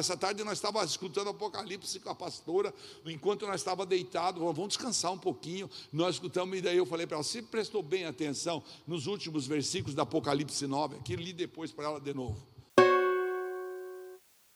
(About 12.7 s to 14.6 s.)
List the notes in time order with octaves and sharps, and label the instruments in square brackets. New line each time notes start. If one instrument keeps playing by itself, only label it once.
[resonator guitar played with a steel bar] F#4 C5 C#5